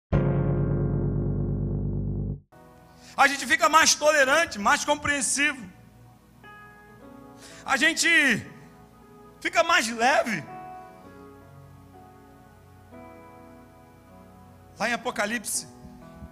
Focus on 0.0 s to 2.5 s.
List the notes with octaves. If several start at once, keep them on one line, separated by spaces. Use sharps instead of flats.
G1 C#3 F3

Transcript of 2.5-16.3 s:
a gente fica mais tolerante, mais compreensivo, a gente fica mais leve. Lá em Apocalipse,